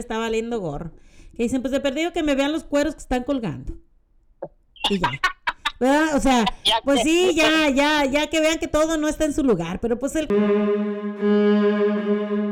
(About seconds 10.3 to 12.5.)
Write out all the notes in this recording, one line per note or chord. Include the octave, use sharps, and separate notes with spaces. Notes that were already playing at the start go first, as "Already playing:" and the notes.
Already playing: G#3
G#3
G#3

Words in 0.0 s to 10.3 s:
está valiendo gorro. Que dicen, pues de perdido que me vean los cueros que están colgando. Y ya. ¿Verdad? O sea, pues sí, ya, ya, ya que vean que todo no está en su lugar, pero pues el